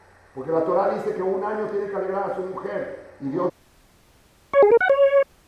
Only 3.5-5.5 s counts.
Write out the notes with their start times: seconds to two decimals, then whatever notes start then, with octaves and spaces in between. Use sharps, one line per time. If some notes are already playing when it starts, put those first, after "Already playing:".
4.53 C#5
4.62 G#4
4.71 A#4
4.80 F#5
4.89 C#5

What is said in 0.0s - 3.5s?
Porque la Torah dice que un año tiene que alegrar a su mujer y Dios